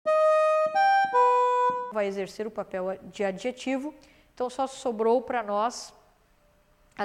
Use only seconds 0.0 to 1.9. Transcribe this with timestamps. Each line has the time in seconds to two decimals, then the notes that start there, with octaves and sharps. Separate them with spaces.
0.06 D#5
0.75 G5
1.13 B4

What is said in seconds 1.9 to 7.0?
vai exercer o papel de adjetivo, então só sobrou para nós a